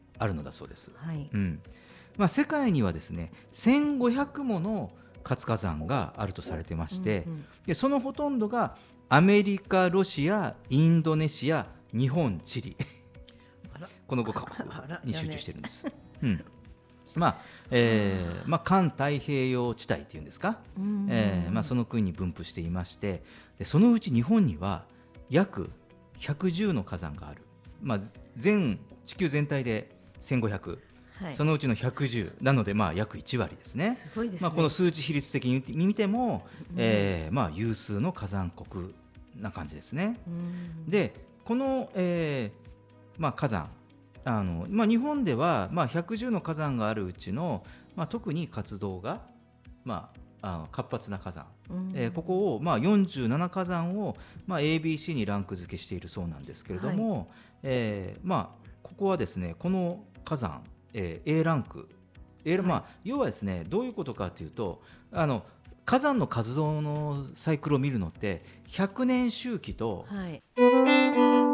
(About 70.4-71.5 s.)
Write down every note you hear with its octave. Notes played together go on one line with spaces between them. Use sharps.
B3 B4
C4
D4
B3 D4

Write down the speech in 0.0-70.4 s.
あるのだそうです。はい。うん まあ、世界にはですね1500もの 活火山があるとされてまして、うんうんでそのほとんどがアメリカ、ロシア、インドネシア、日本、チリ。この5カあら国に集中してるんです。うん。まあえーまあ、環太平洋地帯っていうんですか、うんえーまあ、その国に分布していましてでそのうち日本には約 110の火山がある、まあ、全地球全体で1500、はい。そのうちの110なのでまあ約1割ですね。すごいですね。まあ、この数値比率的に見ても、えーまあ、有数の火山国な感じですね。うんでこの、えーまあ、火山 あの、まあ、日本では、まあ、110の火山があるうちの、まあ、特に活動が、まあ、あ活発な火山、うんえーここを、まあ、47火山を、まあ、ABC にランク付けしているそうなんですけれども、えーまあ、ここはですねこの火山、えー A ランク。A ランまあ、要はですねどういうことかというとあの 火山の活動のサイクルを見るのって100年周期と、はい。